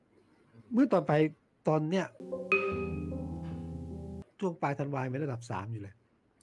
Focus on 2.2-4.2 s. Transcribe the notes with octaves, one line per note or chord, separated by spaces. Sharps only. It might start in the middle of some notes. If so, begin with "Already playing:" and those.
Already playing: F#3 C4 G4
C5
G3 G4
E2
D3
C4
E3
E2
C3
G3